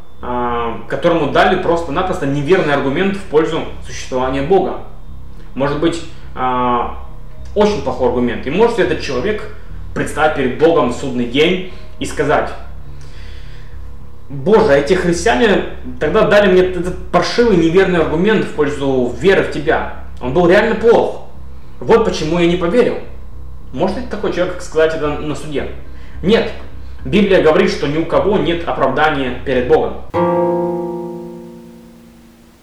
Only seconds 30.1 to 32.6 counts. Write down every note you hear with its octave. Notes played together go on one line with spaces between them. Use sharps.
E3 F3 A#3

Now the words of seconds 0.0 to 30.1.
а, которому дали просто-напросто неверный аргумент в пользу существования Бога. Может быть, а, очень плохой аргумент. И может этот человек представить перед Богом судный день и сказать, Боже, эти христиане тогда дали мне этот паршивый неверный аргумент в пользу веры в тебя. Он был реально плох. Вот почему я не поверил. Может ли такой человек сказать это на суде? Нет. Библия говорит, что ни у кого нет оправдания перед Богом.